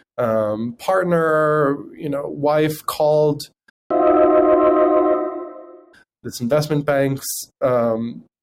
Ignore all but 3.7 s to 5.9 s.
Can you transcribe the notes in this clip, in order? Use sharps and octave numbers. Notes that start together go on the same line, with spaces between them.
D#4 F4 F#4 C5 D#5 E5